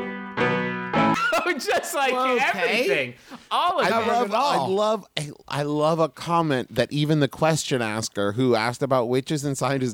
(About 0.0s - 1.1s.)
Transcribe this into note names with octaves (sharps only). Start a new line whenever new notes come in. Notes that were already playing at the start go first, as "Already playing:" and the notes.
Already playing: G3 B3
B2 F#3 B3
E3 A3 C#4 E4